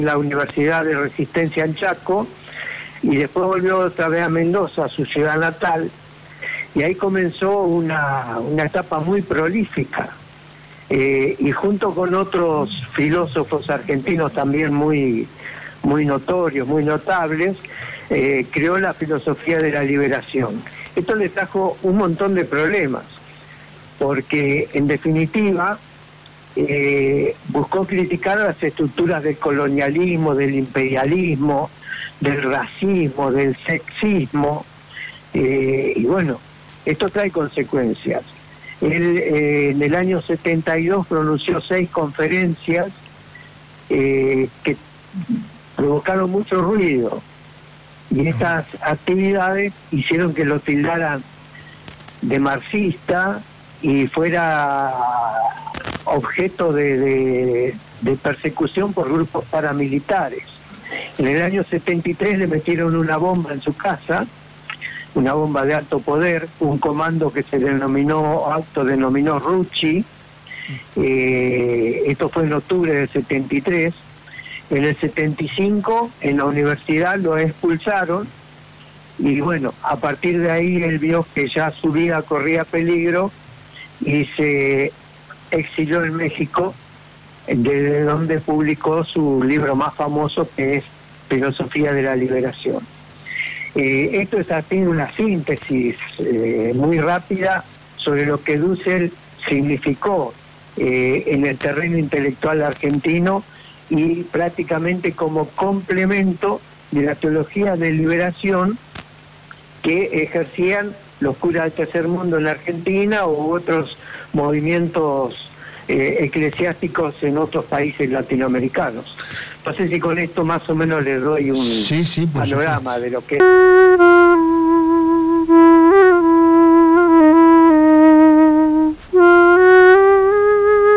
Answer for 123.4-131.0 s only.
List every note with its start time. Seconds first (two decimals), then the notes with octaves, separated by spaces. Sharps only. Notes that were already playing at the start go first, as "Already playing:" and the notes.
Already playing: F#4
123.98 F4
124.35 E4
125.47 E4
125.91 G4
126.02 F#4
126.12 F4
126.21 E4
126.97 F4
127.08 E4
127.20 D#4
127.33 E4
127.70 D#4
129.13 F#4
129.20 F4
129.57 F#4
129.95 G4
130.32 G#4